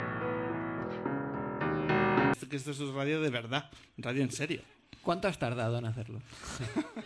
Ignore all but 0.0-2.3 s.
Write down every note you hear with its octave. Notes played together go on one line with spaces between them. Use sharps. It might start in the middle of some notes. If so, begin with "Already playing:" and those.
Already playing: B1 A2 E3
B3
E3
E1
C#3
E1
D#2
E1
C#3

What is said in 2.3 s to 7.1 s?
Que esto es radio de verdad, radio en serio. ¿Cuánto has tardado en hacerlo?